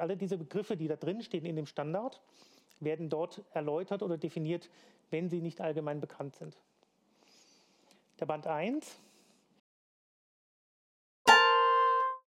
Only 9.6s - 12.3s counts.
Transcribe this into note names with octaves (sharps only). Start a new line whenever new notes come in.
A#4 C5 A5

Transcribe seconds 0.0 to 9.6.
Alle diese Begriffe, die da drin stehen in dem Standard, werden dort erläutert oder definiert, wenn sie nicht allgemein bekannt sind. Der Band 1,